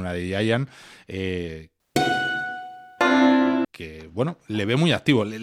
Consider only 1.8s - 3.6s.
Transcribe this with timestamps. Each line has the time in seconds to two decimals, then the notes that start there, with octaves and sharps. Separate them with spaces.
1.96 F#5
3.01 C4 D4 E4 F4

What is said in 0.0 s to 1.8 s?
una de Yayan, eh,